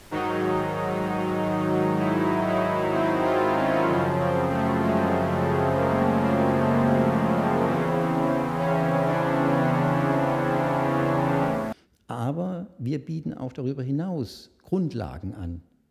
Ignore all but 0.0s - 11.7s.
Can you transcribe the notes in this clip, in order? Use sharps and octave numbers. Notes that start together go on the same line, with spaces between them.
G#2 D#3 F#3 D#4
E4
E4
C4
F4
C#4
F#2 C#3 F3
C4
A3
G#3
A3
A#3
C4
E2 C#3 E3
C#4
D4
C#4
A2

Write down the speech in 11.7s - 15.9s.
Aber wir bieten auch darüber hinaus Grundlagen an.